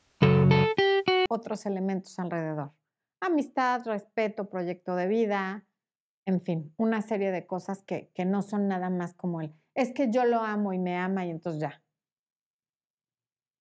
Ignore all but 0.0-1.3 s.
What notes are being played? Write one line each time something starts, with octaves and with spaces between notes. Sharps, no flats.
F#2 C#3 F#3 A4
A4
G4
F#4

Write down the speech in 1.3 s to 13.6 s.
otros elementos alrededor. Amistad, respeto, proyecto de vida, en fin, una serie de cosas que, que no son nada más como él. Es que yo lo amo y me ama y entonces ya.